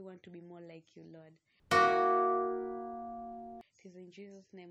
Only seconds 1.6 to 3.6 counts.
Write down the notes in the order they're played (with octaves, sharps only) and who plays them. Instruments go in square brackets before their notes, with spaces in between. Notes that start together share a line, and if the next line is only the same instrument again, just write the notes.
[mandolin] A#3 E4 [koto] F#4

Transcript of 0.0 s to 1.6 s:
want to be more like you, Lord.